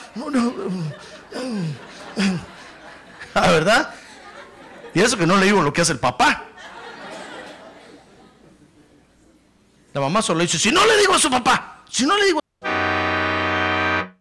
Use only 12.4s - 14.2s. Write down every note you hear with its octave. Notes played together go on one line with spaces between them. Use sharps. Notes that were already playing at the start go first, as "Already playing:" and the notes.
F#2 B3 D#4 G4 G5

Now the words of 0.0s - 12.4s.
No, no. Ah, ¿verdad? Y eso que no le digo lo que hace el papá. La mamá solo dice, si no le digo a su papá, si no le digo